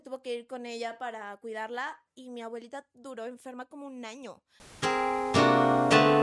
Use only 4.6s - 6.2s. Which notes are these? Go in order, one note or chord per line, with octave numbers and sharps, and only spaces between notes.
C4 G#4 A#4
C3 A#3 D4 F4 F#4
D3 A3 B3 C4 B4 A5